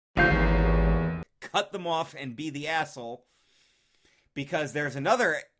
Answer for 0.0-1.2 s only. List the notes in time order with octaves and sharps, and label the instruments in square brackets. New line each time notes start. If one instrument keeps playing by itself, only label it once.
[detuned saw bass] F#1 [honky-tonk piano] D#2 C7 [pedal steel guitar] D3 F5 G6 [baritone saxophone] F3
[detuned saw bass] G#1 [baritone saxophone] E2 [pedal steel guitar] C#5 A#5 B5